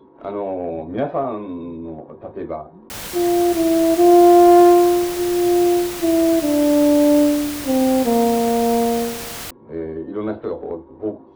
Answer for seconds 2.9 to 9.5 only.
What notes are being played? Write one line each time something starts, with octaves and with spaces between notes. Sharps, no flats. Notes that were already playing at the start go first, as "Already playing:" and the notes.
F4
E4
F4
F4
E4
D4
C4
A#3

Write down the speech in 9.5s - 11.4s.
えー、いろんな人が報告